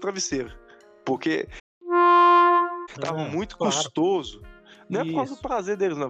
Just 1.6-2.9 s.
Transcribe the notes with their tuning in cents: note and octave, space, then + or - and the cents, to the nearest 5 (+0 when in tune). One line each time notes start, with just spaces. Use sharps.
F4 +0